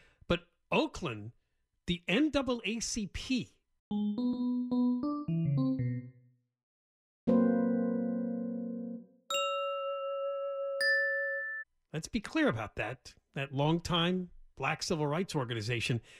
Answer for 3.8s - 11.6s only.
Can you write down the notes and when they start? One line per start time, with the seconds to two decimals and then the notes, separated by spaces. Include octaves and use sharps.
3.91 G#3
4.18 B3
4.33 B3
4.72 B3
5.03 D4
5.28 E3
5.45 C#3
5.58 C4
5.79 B2
7.27 F#3 A#3 C4 B4 C5
9.30 C#5 E6 F7
10.81 A6